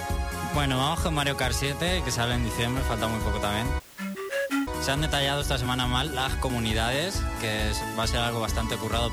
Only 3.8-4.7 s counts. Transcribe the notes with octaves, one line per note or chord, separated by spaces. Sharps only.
G3
G4
C#5
C#4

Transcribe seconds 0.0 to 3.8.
Bueno, vamos con Mario Kart 7, que sale en diciembre, falta muy poco también.